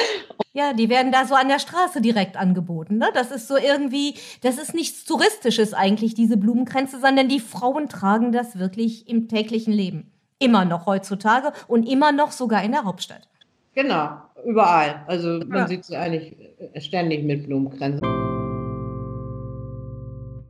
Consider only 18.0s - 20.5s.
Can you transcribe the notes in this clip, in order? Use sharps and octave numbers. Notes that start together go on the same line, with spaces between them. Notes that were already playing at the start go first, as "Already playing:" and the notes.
A#1 A2 C3 C5 C6 D6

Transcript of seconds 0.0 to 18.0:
Ja, die werden da so an der Straße direkt angeboten. Ne? Das ist so irgendwie, das ist nichts Touristisches eigentlich, diese Blumenkränze, sondern die Frauen tragen das wirklich im täglichen Leben. Immer noch heutzutage und immer noch sogar in der Hauptstadt. Genau, überall. Also man ja. sieht sie eigentlich ständig mit Blumenkränzen.